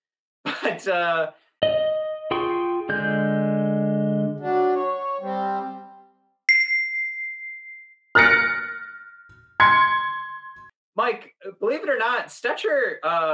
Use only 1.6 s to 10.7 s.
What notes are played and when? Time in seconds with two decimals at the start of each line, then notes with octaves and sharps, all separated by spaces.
1.63 D#5
2.31 F4 G#4 G5 C6 C#6
2.89 D3 G#3 G6
4.40 F#3 D4
4.74 C#5
5.21 G3 C4
6.49 C7
8.15 F6 F#6 A6 A#6 C#7 D7
9.60 C6 G#6 C#7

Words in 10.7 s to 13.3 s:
Mike, believe it or not, Stecher